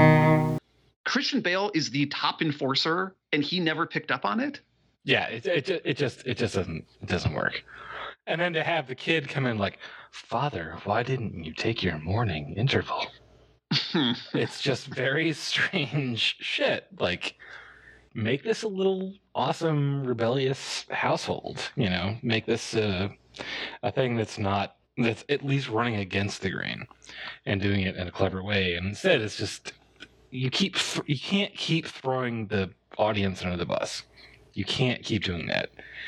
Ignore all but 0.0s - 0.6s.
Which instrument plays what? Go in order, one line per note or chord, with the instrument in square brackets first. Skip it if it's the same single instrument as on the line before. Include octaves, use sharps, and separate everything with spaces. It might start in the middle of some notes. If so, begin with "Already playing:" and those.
Already playing: [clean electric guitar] B2 [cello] D#3